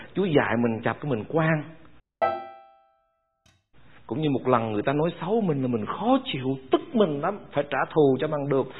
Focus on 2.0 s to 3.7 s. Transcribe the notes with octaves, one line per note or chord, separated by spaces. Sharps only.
E5 G5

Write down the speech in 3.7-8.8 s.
cũng như một lần người ta nói xấu mình là mình khó chịu, tức mình lắm. Phải trả thù cho bằng được.